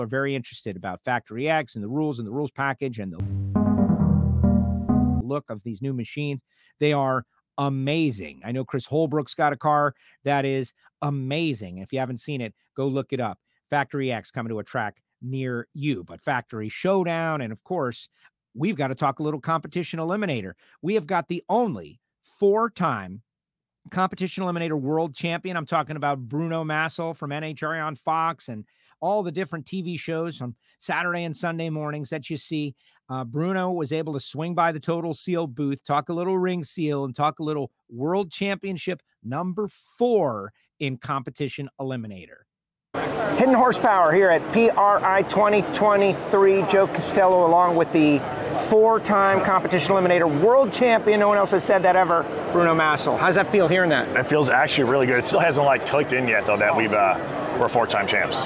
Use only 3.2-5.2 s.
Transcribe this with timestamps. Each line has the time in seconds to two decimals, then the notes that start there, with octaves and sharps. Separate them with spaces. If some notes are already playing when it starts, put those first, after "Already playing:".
Already playing: G2
3.55 G#3 B3
3.66 G#3 B3
3.78 G3 A#3
3.89 E3 G#3
4.00 E2 B2 D#3 G3
4.43 G3 A#3
4.88 E2 C#3 G#3 B3